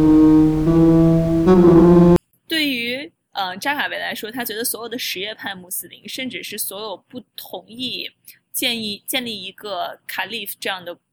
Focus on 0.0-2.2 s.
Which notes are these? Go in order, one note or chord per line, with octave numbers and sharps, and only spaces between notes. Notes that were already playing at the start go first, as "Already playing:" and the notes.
Already playing: D#3
E3
F#3
F3
E3
F3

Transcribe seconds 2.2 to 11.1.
对于嗯，扎卡维来说，他觉得所有的什叶派穆斯林，甚至是所有不同意建议建立一个卡利夫这样的